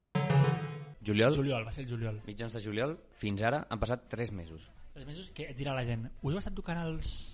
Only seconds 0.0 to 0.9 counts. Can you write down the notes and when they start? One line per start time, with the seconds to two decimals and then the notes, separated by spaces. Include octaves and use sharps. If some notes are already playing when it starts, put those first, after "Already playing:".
0.15 D3 F#3
0.30 C#3 E3
0.44 D3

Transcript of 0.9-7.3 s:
Juliol? Juliol, va ser el juliol. Mitjans de juliol, fins ara han passat 3 mesos. Els mesos que et dirà la gent, us heu estat tocant els,